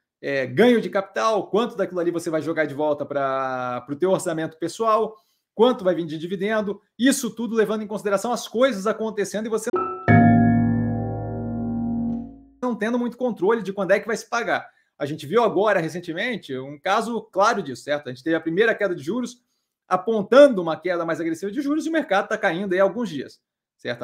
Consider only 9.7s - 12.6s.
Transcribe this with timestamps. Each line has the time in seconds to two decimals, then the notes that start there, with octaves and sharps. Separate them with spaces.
9.73 F#4 E6
10.08 A1 D#2 F5 G#6 A6 C#7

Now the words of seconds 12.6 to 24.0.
não tendo muito controle de quando é que vai se pagar. A gente viu agora, recentemente, um caso claro disso, certo? A gente teve a primeira queda de juros, apontando uma queda mais agressiva de juros e o mercado está caindo aí há alguns dias, certo?